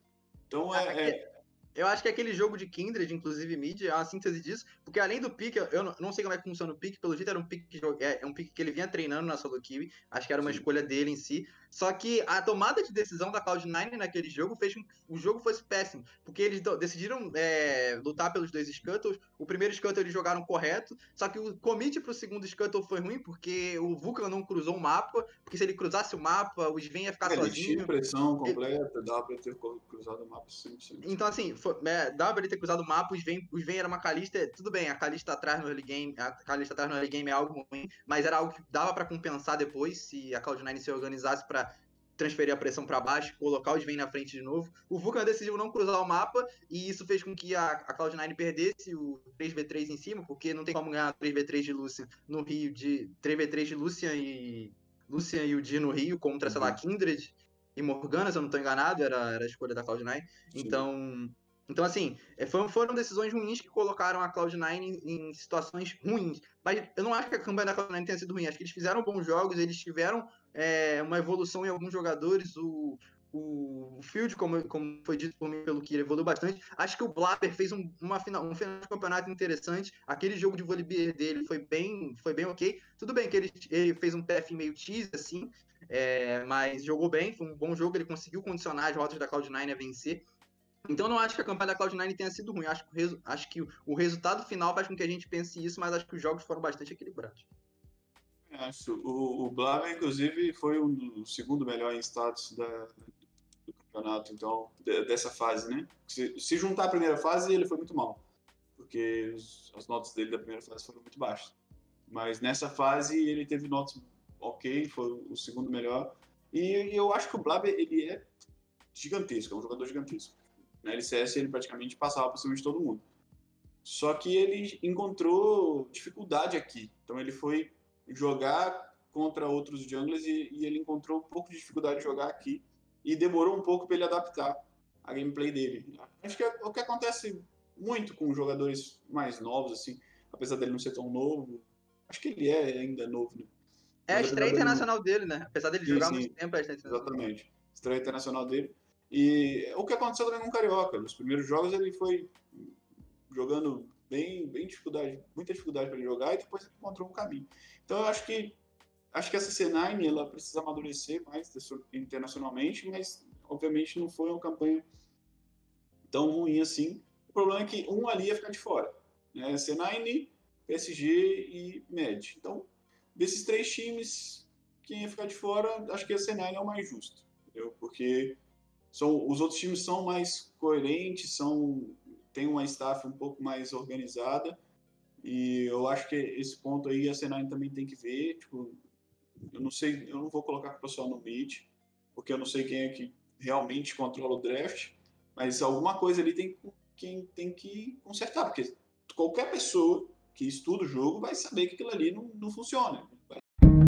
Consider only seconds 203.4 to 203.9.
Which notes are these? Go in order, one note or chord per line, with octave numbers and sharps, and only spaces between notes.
D#3